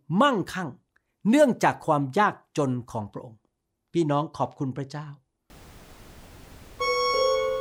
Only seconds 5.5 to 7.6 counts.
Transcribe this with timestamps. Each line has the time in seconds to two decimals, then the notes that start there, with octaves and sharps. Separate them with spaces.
6.80 B4 C#6
7.14 A4 C5